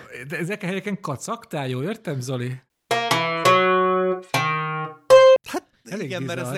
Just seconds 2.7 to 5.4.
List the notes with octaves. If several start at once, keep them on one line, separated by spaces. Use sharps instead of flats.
A#3
E3
F#3
D#3
C5